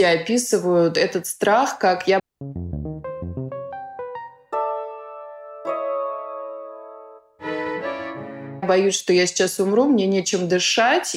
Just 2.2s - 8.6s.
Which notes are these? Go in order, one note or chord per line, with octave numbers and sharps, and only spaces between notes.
C#3
F2
D2
D#3
C5
F2
C3
C#5
G5
B4
A#5
A4 D5 E5
E4 C#5 D#5
D#3 D#4 A4 B4
C#4 E4 F4 C#5 D5
A2 C#3